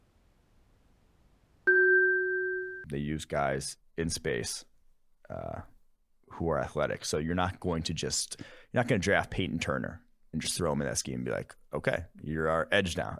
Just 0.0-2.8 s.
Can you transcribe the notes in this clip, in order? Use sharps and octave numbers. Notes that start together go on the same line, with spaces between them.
F#4 G6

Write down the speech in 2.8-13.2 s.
They use guys in space uh, who are athletic. So you're not going to just you're not going to draft Payton Turner and just throw him in that scheme and be like, okay, you're our edge now.